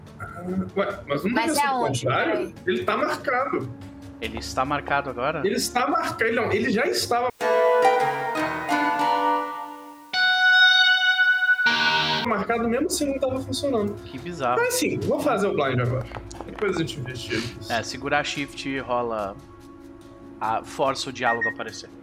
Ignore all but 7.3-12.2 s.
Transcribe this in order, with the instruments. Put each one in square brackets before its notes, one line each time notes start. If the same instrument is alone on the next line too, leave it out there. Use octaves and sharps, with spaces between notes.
[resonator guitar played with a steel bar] A3 A#3 [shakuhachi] B4
[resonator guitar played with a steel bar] A#4 G5
[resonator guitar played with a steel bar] C#3 A#3 [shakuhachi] A#4
[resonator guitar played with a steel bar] E2 B2 D#5 [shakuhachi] D#4
[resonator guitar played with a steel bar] B3 D4 F5 [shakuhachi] A5
[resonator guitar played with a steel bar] D4 B4 [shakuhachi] A#5
[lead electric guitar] F#5 [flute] F#6
[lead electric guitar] D#2 A#3